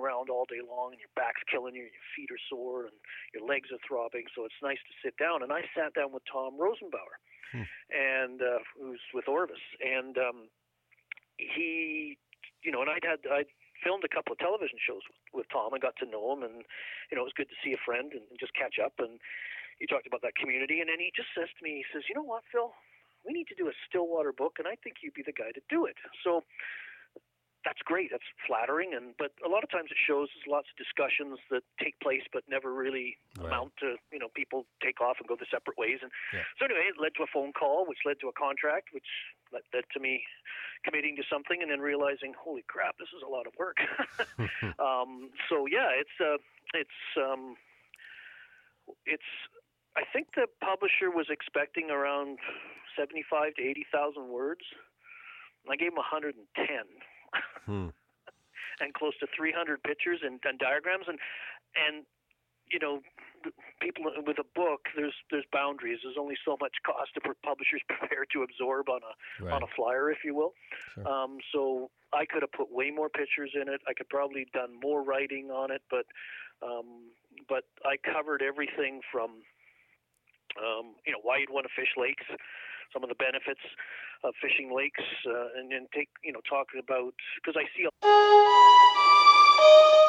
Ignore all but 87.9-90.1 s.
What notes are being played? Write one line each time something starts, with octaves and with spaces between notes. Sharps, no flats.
G#4
B5
D6
D#5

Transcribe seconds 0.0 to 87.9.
around all day long, and your back's killing you, your feet are sore, and your legs are throbbing. So it's nice to sit down. And I sat down with Tom Rosenbauer hmm. and uh, who's with Orvis, and um, he, you know, and I'd had I filmed a couple of television shows with, with Tom and got to know him, and you know, it was good to see a friend and, and just catch up. And he talked about that community, and then he just says to me, he says, "You know what, Phil? We need to do a Stillwater book, and I think you'd be the guy to do it." So that's great. That's flattering, and but a lot of times it shows there's lots of discussions that take place but never really right. amount to you know people take off and go their separate ways. And yeah. so anyway, it led to a phone call, which led to a contract, which led, led to me committing to something, and then realizing, holy crap, this is a lot of work. um, so yeah, it's uh, it's um, it's I think the publisher was expecting around seventy-five to eighty thousand words I gave him 110. Hmm. and close to 300 pictures and, and diagrams and and you know people with a book there's there's boundaries there's only so much cost a publisher's prepared to absorb on a Right. on a flyer if you will Sure. um, so I could have put way more pictures in it I could probably done more writing on it but um, but I covered everything from um, you know why you'd want to fish lakes some of the benefits of fishing lakes uh, and then take you know talking about because I see a